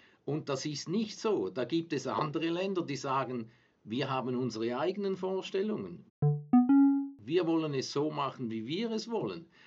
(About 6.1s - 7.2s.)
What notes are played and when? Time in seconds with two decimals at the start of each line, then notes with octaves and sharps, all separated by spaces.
6.22 D3
6.53 B3
6.69 C#4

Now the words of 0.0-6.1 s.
Und das ist nicht so. Da gibt es andere Länder, die sagen, wir haben unsere eigenen Vorstellungen.